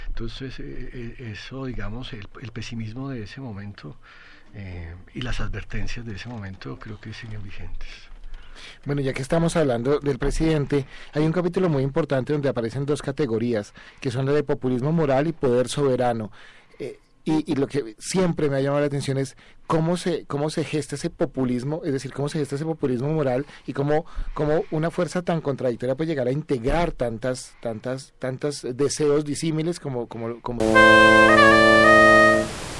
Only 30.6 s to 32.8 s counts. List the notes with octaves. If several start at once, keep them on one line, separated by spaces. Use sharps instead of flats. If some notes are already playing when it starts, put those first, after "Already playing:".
Already playing: A2
C5
D#5
D5
C#5
D5
D#5